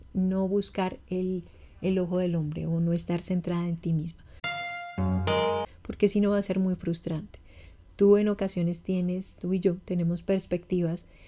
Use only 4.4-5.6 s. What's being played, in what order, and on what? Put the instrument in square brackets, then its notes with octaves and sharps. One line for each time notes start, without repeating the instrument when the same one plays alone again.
[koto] F5
[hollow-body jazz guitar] F#2
[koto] G#3 [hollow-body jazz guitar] A#4